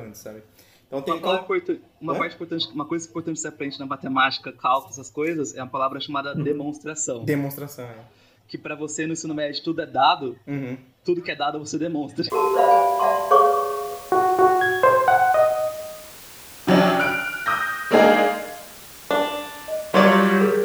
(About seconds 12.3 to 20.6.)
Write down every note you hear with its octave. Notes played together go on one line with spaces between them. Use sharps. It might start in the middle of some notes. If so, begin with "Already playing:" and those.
F#4 G4 A#4 A5
B4 C5 D5 E5 F5 B5
D5 G#5
D5 E5 F#5 A5 C6
G#4 B4 C#5 F5 C#6 D6
F#4
F#4
G#6
C5
F#5
D#5
C3 F#3 C#4 D4
F6 F#6 D7
D#6 G6 A#6
G#3 A#3 D4 D#4 G#4 F5
D4
D#5
F#3 G3 F4 C#5 D5 C6
F#4 G#4 A#4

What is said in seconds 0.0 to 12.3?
antes, sabe? Então tem Uma, uma parte importante, uma coisa importante que você aprende na matemática, cálculo, essas coisas, é uma palavra chamada demonstração. demonstração. né? Que pra você no ensino médio tudo é dado, Uhum. tudo que é dado você demonstra.